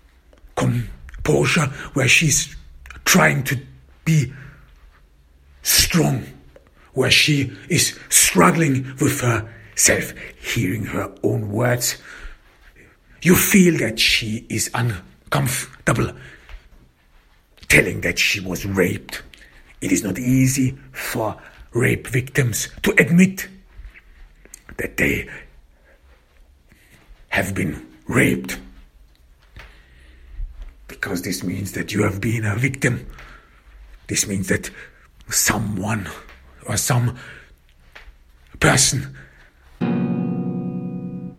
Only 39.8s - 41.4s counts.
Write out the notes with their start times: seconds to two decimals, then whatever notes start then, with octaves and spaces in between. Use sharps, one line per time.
39.81 A#2 C#3 F3 F#3 A#3 B3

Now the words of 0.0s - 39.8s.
composure where she's trying to be strong, where she is struggling with herself, hearing her own words. You feel that she is uncomfortable telling that she was raped. It is not easy for rape victims to admit that they have been raped. Because this means that you have been a victim. This means that someone or some person